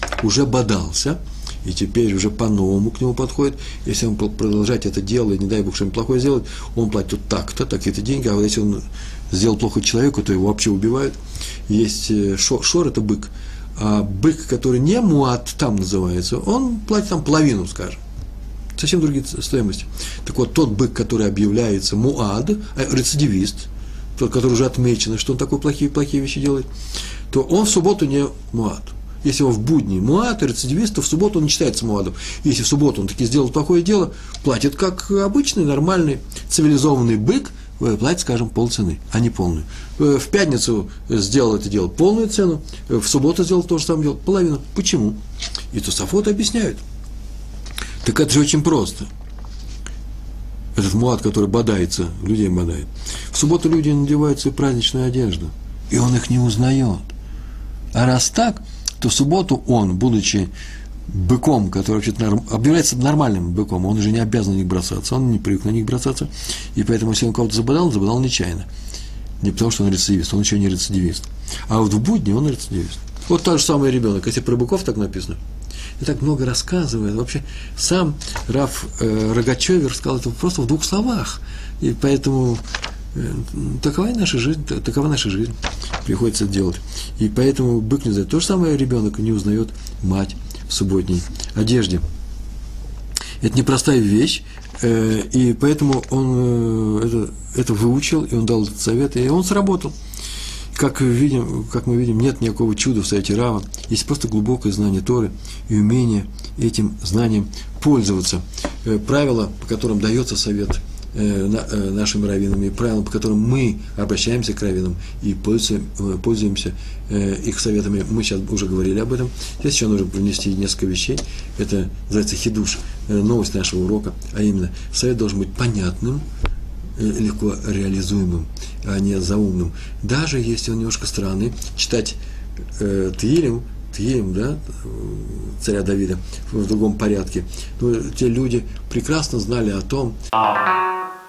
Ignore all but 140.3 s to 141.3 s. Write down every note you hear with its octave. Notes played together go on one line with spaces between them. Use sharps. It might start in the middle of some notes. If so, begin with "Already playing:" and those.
A2
G#2
G3
F#3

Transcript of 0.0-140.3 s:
уже бодался, и теперь уже по-новому к нему подходит. Если он продолжать это дело, не дай бог что-нибудь плохое сделать, он платит так-то, такие-то деньги, а вот если он сделал плохо человеку, то его вообще убивают. Есть э, шор, шор это бык, а бык, который не муат, там называется, он платит там половину, скажем. Совсем другие стоимости. Так вот, тот бык, который объявляется муад, э, рецидивист, тот, который уже отмечено, что он такой плохие, плохие вещи делает, то он в субботу не муад. Если он в будни муад, рецидивист, то в субботу он не считается муадом. Если в субботу он таки сделал плохое дело, платит как обычный, нормальный, цивилизованный бык, э, платит, скажем, полцены, а не полную. Э, в пятницу сделал это дело полную цену, э, в субботу сделал то же самое дело, половину. Почему? И Тусафот объясняют. Так это же очень просто. Этот муад, который бодается, людей бодает. В субботу люди надевают свою праздничную одежду, и он их не узнает. А раз так, то в субботу он, будучи быком, который вообще-то норм, объявляется нормальным быком, он уже не обязан на них бросаться, он не привык на них бросаться, и поэтому, если он кого-то забодал, забодал нечаянно. Не потому, что он рецидивист, он еще не рецидивист. А вот в будни он рецидивист. Вот тот же самый ребенок, если про быков так написано. И так много рассказывает. Вообще, сам Раф э, Рогачевер сказал это просто в двух словах. И поэтому э, такова наша жизнь, такова наша жизнь. Приходится делать. И поэтому бык не знает. То же самое ребенок не узнает мать в субботней одежде. Это непростая вещь, э, и поэтому он э, это, это выучил, и он дал этот совет, и он сработал. Как, видим, как мы видим, нет никакого чуда в Совете Рава, есть просто глубокое знание Торы и умение этим знанием пользоваться. Э, правила, по которым дается совет нашим раввинам, и правилам, по которым мы обращаемся к раввинам и пользуемся, пользуемся их советами, мы сейчас уже говорили об этом. Здесь еще нужно внести несколько вещей. Это называется хидуш, новость нашего урока, а именно совет должен быть понятным, легко реализуемым, а не заумным. Даже если он немножко странный, читать э, Тилем, Тилем, да, царя Давида, в другом порядке. Но те люди прекрасно знали о том,